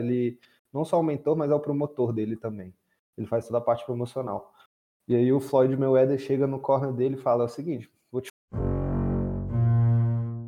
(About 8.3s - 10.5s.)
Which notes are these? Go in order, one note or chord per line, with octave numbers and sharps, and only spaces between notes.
F#1
A#2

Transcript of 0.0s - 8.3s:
Ele não só o mentor, mas é o promotor dele também. Ele faz toda a parte promocional. E aí o Floyd Mayweather chega no corner dele e fala o seguinte: vou te